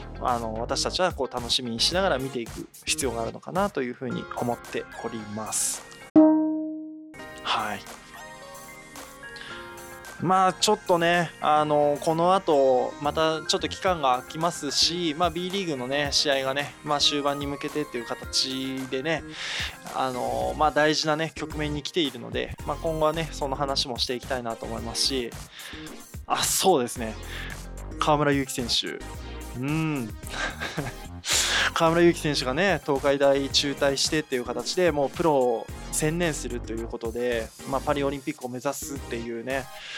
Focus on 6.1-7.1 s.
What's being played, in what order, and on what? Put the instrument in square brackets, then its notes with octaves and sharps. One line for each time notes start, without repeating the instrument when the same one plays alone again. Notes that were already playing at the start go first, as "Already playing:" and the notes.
[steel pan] D#4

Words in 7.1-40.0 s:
はい まあちょっとね、あのこの後またちょっと期間が空きますし、まあ、B リーグのね試合がね、まあ、終盤に向けてっていう形でね、あのまあ、大事なね局面に来ているので、まあ、今後はねその話もしていきたいなと思いますし、あそうですね、河村勇輝選手、うん。河村勇輝選手がね東海大中退してっていう形でもうプロ専念するということで、まあ、パリオリンピックを目指すっていうね